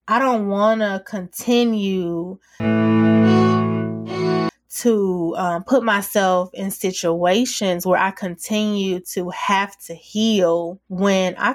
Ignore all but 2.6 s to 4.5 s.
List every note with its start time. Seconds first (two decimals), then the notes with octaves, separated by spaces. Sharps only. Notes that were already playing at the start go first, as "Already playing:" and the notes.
Already playing: A2 E3
3.25 F#4
4.07 A2 E3 F#4